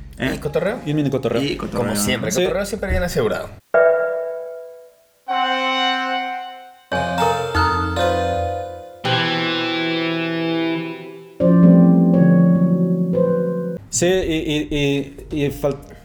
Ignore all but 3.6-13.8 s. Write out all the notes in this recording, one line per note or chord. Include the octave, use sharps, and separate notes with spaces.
B4 D5 E5 G5 B5
C4 F#5
F2 C3 C#5 G#5
A4 A#4 F5 G#5 A#5
F2 D#4 A4 A#5 D#6 F6 F#6
F4 B4 C5 D5
B2 E3 C4 G4
F3 C#4 E4 C5 D5
E3 G3 A3 C4 E4
E4
D3 E3 F3 C#5
F#3
B4 C5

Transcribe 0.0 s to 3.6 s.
¿Eh? ¿Y cotorreo? Y un mini cotorreo. Y cotorreo. Como siempre, Sí. cotorreo siempre bien asegurado.